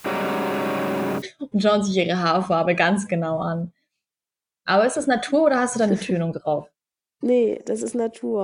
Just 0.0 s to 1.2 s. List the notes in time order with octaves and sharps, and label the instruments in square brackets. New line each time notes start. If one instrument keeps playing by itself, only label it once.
[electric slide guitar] G#2 C#3 F#3 G3 D#4